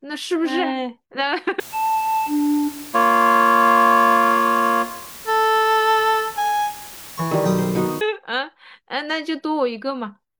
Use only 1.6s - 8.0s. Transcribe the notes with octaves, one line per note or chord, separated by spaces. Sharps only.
A5
D4
A#3 F4 C#5
A4
G#5
E3 C#6
D#3 G3
B1 G5 D#6
C5
B3 D#4 F#4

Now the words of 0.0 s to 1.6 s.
那是不是？那